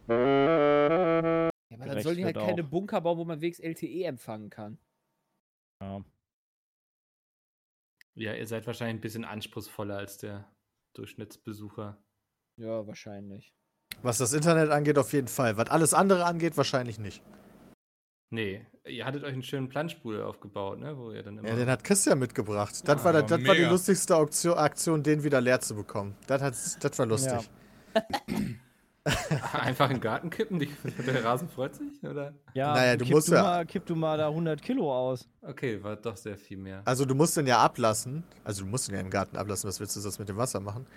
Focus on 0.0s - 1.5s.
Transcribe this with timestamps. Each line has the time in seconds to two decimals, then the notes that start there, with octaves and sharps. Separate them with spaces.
0.09 A#2
0.17 B2
0.25 C#3
0.47 E3
0.57 D3
0.89 E3
0.97 F#3
1.04 E3
1.22 E3